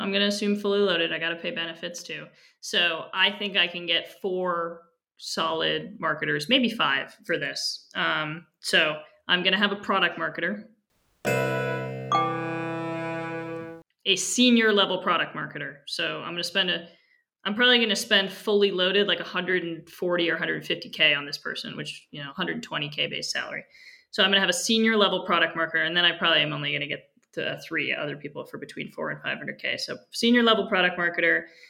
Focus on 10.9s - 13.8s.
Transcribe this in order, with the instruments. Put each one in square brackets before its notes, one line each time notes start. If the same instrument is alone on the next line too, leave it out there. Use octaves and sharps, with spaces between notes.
[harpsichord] C2 C5 [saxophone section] E4 B4
[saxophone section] E3 [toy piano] G5 D6